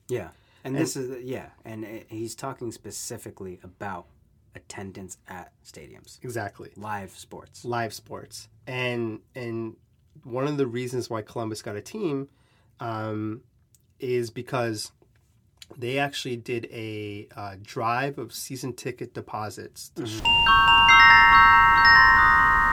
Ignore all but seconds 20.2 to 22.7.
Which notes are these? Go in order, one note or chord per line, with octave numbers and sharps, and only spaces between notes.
A#5 F7
C#6 E6 G6
A#5 F7
F7
C#6 E6 G6 C7
A#6
A#5 A6
C#6 E6 G6
A#5
C#6 E6 G6
A#6
C6 A6
D#6 F#6
C6